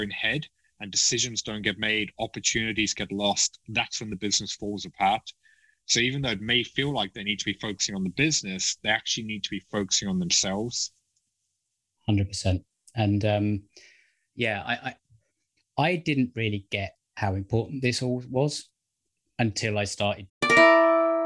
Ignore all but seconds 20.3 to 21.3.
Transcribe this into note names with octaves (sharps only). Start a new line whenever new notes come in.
D5
A#4
E4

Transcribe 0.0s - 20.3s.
own head and decisions don't get made, opportunities get lost, that's when the business falls apart. So even though it may feel like they need to be focusing on the business, they actually need to be focusing on themselves. Hundred percent. And um, yeah, I, I I didn't really get how important this all was until I started